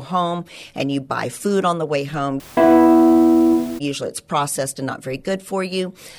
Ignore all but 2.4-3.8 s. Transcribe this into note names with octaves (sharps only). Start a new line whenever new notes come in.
B3 E4